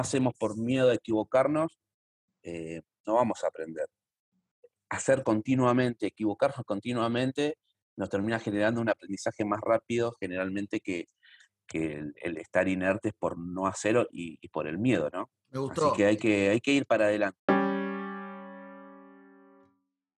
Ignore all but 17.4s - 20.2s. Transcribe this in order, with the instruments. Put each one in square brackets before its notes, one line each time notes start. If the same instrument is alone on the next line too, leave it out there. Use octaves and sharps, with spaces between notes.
[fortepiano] G3 C#4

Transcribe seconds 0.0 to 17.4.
hacemos por miedo a equivocarnos, eh, no vamos a aprender. Hacer continuamente, equivocarnos continuamente, nos termina generando un aprendizaje más rápido generalmente que, el, estar inertes por no hacerlo y, por el miedo, ¿no? Me gustó. Así que hay, que hay que ir para adelante,